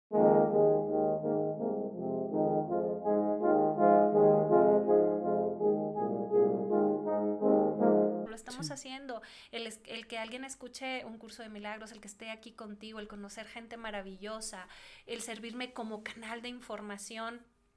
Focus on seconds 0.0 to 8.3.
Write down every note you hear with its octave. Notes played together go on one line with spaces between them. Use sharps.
F2 D#3 G#3 A#3
D#2 D#3 G#3
D#2 D#3 G#3
G#2 D#3 G#3 A#3
C2 C3 G#3 A#3
F2 C3 F3 G#3
F2 D#3 G#3 D#4
F2 F3 G#3 F4
G#2 G#3 G#4
D#2 D#3 G#3 F4
G#2 F3 G#3 F4
D#2 D#3 G#3
F2 C3 G#3 F4
G#2 F3 G#3 G#4
F2 C3 G#3 F4
D#2 D#3 G#3 G#4
C2 A#2 G#3 G#4
C2 A#2 G#3 G#4
D#2 D#3 G#3 F4
G#2 G#3 D#4
D#2 D#3 G#3 C4
G#2 F3 G#3 A#3